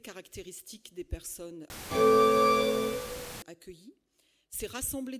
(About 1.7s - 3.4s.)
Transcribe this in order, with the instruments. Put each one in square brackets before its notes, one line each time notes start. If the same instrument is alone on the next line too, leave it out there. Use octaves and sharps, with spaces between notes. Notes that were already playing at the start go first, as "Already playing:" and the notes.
[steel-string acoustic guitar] C3 A3 [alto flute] B4 [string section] C#5 D6